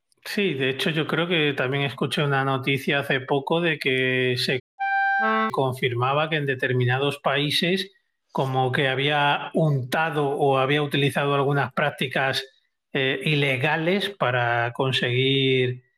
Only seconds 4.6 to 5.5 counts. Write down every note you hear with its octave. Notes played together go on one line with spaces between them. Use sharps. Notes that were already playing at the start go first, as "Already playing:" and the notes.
G5
A3